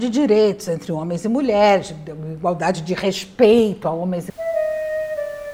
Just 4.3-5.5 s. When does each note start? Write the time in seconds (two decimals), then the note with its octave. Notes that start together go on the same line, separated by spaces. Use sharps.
4.38 E5
4.54 D#5
5.16 D5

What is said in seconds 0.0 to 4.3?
de direitos entre homens e mulheres, igualdade de respeito a homens